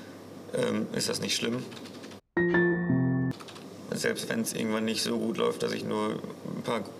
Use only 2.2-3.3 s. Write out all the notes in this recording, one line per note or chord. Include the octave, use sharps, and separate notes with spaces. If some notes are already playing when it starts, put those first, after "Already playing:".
F3 A#6
F3 A6
F3
C3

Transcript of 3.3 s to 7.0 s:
Selbst wenn es irgendwann nicht so gut läuft, dass ich nur ein paar